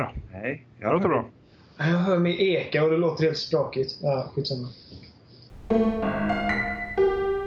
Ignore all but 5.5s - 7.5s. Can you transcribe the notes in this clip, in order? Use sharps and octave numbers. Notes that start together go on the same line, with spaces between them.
A3
G#1
F5
B6
G4